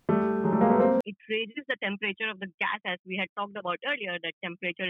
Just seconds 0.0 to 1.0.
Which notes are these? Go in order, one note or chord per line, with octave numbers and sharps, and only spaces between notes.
G3 A3
F#3 G#3
G3 A3
G#3 A#3
A3 B3
A#3 C4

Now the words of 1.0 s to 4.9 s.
It raises the temperature of the gas, as we had talked about earlier, that temperature